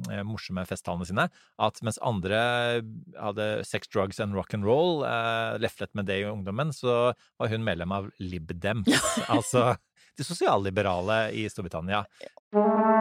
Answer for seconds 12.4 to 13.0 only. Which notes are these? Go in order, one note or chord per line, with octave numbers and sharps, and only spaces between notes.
G#3
A3
A3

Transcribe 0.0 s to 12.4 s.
morsomme festtalene sine, at mens andre hadde sex, drugs and rock and roll, uh, leflet med det i ungdommen, så var hun medlem av Libdems, altså de sosialliberale i Storbritannia.